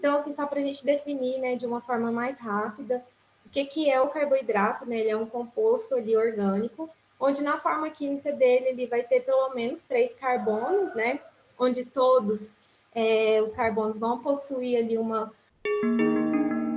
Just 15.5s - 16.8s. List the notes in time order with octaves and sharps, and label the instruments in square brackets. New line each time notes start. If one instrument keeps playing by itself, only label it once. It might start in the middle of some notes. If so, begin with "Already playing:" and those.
[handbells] G#4
A#3
[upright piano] D#3 D#4 [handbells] G#4
[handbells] A#3
D4
A#3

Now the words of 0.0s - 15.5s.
Então, assim, só para a gente definir, né, de uma forma mais rápida, o que, que é o carboidrato, né? Ele é um composto ali orgânico, onde na forma química dele ele vai ter pelo menos três carbonos, né? Onde todos é, os carbonos vão possuir ali uma